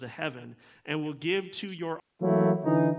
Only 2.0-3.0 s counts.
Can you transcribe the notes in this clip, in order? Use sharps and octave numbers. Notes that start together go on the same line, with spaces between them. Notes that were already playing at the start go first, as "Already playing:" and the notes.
E3 F#3 A3 A#3 E4
D3 E3 D#4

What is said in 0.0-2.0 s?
the heaven, and will give to your